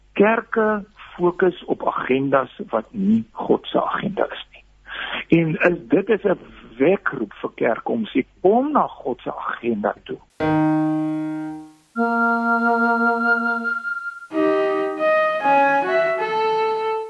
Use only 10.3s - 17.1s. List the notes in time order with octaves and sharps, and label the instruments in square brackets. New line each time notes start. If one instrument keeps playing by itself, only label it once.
[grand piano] D#3
[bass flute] A#3 [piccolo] F6
[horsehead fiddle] D#4 G4
D#5
C#4 G#5
F#4 E5
A4